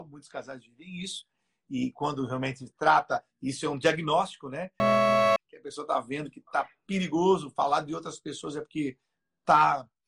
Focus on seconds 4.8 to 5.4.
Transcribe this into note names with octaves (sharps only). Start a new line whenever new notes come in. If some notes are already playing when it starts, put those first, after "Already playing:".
Already playing: B2 G#3 C#5 E5